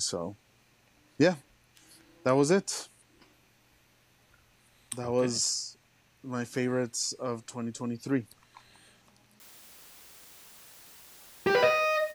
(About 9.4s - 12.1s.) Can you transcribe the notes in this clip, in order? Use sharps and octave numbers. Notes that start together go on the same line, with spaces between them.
G4
B4
D#5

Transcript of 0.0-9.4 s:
So, yeah, that was it. That Okay. was my favorites of 2023.